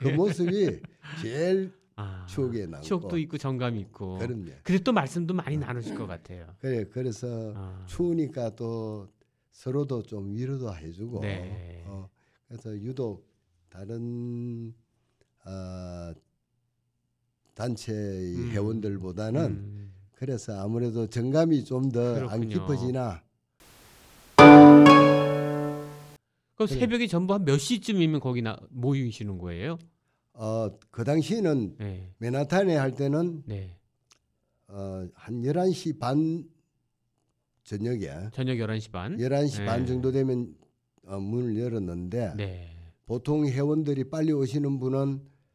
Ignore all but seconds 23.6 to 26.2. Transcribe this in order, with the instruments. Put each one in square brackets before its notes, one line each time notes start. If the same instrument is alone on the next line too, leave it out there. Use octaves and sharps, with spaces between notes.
[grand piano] D3 A4 [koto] B3 D4 D5
[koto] C#5 G#5